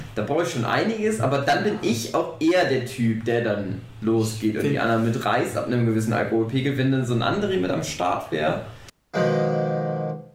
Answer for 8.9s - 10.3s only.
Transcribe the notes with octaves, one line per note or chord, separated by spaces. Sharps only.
B2 D#3 F3 G#3 A#3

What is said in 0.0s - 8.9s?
da brauche ich schon einiges, aber dann bin ich auch eher der Typ, der dann losgeht und die anderen mitreißt ab einem gewissen Alkoholpegel. Wenn dann so ein anderer mit am Start wäre,